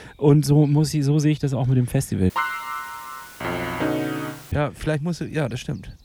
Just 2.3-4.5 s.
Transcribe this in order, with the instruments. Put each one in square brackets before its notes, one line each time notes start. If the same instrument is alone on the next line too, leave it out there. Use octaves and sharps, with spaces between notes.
[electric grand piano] A#5 C6 D6 E6 F#6 C7
B1 F2
B2 D3 C#4 D#4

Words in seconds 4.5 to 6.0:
Ja, vielleicht musst du. Ja, das stimmt.